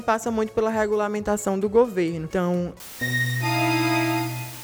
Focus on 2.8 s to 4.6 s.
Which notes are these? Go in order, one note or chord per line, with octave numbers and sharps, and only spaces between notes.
B2 A#6
D#4 E4 F5 A5 D#6